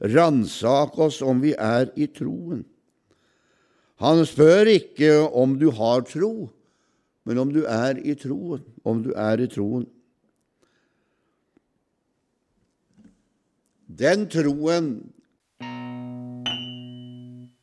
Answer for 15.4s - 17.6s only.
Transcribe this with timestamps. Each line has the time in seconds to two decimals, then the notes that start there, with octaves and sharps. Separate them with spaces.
15.60 B2 A#5
16.46 F7 F#7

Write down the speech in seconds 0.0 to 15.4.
ransake oss om vi er i troen. Han spør ikke om du har tro, men om du er i troen. Om du er i troen. Den troen